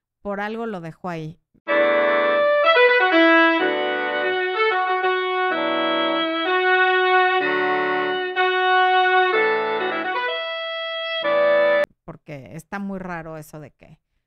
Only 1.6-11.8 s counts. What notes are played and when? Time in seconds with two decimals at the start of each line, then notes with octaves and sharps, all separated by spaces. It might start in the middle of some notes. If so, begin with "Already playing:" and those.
1.68 E2 D3 A3 E4 D5
2.64 E5
2.75 B4
2.88 B4
2.99 F#4
3.12 E4
3.59 D2 D3 B3 D4 F#4
4.55 A4
4.71 F#4
4.87 F#4
5.02 F#4
5.50 B2 F#3 D4 E4
6.46 F#4
7.41 D3 F#3 A3 F#4
8.36 F#4
9.31 A2 E3 D4 A4
9.80 F#4
9.91 E4
10.04 F#4
10.15 B4
10.27 E5
11.22 A2 E3 B3 E4 D5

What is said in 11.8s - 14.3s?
porque está muy raro eso de que